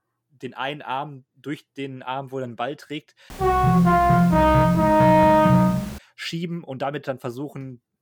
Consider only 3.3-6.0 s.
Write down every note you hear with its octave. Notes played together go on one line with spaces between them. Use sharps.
C2 F#4
C3 F3
C2 F4
C3 F3
C2 D#4
C3 F3
C#2 D#4
C3 F#3
C#2
C3 F#3
C#2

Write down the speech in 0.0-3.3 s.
den einen Arm durch den Arm, wo er den Ball trägt,